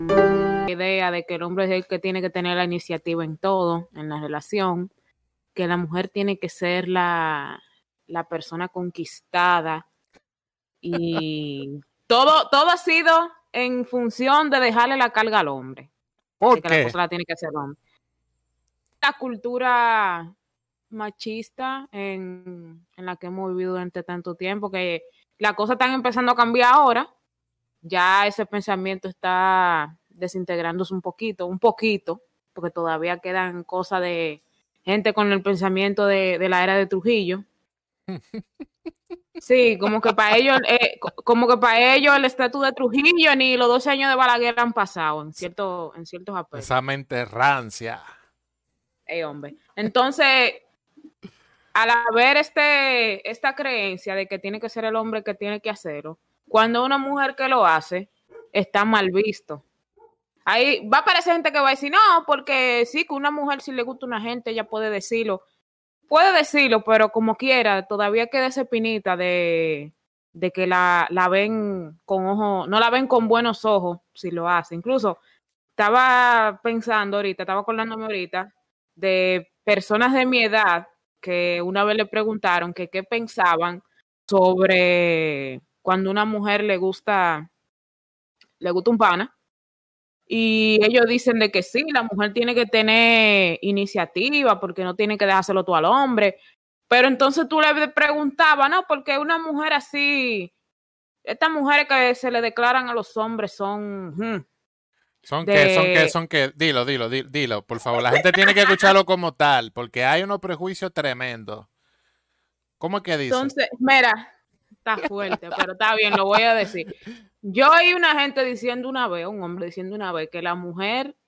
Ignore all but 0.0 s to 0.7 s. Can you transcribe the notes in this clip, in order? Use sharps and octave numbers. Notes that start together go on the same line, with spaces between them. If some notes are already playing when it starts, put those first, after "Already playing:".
Already playing: E3
G3 D5
G4